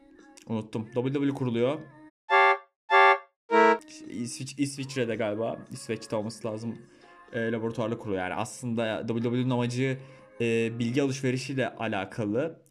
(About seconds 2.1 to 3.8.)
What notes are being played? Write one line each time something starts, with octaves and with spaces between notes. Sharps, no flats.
G4 C#5 F5 A5
G4 C#5 F5 A5
A3 E4 A#4